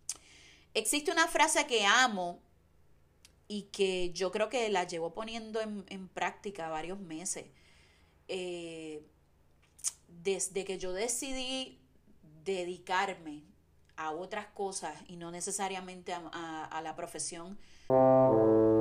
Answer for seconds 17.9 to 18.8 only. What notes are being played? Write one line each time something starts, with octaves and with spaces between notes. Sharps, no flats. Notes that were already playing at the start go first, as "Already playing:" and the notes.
Already playing: C3
A2